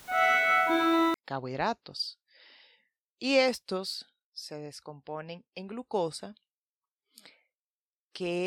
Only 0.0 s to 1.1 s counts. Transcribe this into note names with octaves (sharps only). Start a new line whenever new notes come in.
E5 F#5
E4 B5